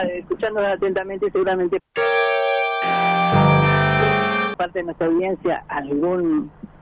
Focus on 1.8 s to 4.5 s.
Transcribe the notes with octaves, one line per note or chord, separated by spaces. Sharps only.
A#4 C#5 E5 G5 D6
F2 G4
G1 F4 A#5
A3 C4
G#4 A4 C#5